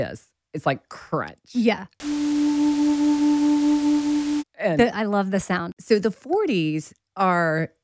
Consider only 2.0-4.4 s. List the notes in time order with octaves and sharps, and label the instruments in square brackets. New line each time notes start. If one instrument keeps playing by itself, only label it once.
[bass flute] D4